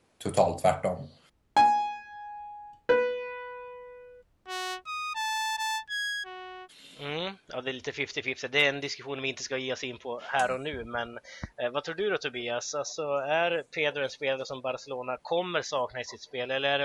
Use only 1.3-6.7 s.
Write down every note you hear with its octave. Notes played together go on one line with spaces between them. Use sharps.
G#5
B4
F#4
D#6
A5
A5
G#6
F#4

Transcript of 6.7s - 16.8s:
Mm, ja, det är lite 50-50. Det är en diskussion vi inte ska ge oss in på här och nu, men eh, vad tror du då Tobias? Alltså, är Pedro en spelare som Barcelona kommer sakna i sitt spel, eller är det